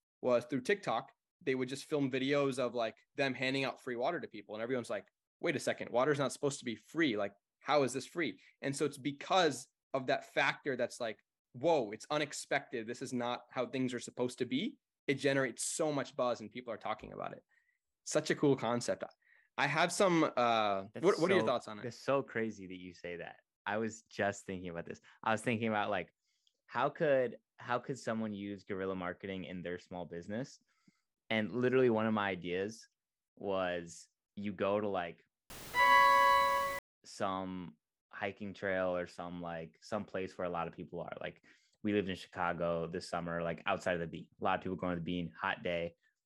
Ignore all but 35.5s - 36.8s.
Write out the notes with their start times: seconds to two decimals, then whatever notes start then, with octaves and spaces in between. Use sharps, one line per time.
35.74 C#5 B5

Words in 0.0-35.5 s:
was through TikTok. They would just film videos of like them handing out free water to people. And everyone's like, wait a second, water's not supposed to be free. Like, how is this free? And so it's because of that factor that's like, whoa, it's unexpected. This is not how things are supposed to be. It generates so much buzz and people are talking about it. Such a cool concept. I have some uh what, what are your thoughts on it? It's so crazy that you say that. I was just thinking about this. I was thinking about like how could how could someone use guerrilla marketing in their small business? And literally one of my ideas was you go to like